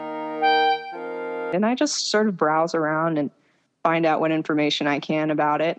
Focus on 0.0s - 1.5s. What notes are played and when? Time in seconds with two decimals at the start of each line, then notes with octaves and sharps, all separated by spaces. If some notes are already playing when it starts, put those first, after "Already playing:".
Already playing: D#3 A#3 D#4 A#4
0.41 G5
0.93 F3 C4 D#4 A#4 F5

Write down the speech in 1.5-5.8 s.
And I just sort of browse around and find out what information I can about it.